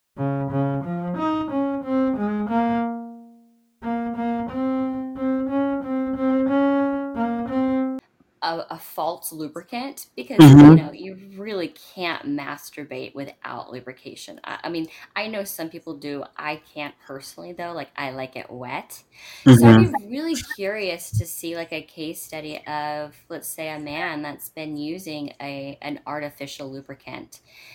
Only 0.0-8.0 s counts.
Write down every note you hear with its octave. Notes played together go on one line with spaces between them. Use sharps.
C#3
C#3
F3
D#4
C#4
C4
G#3
A#3
A#3
A#3
C4
C4
C#4
C4
C4
C#4
A#3
C4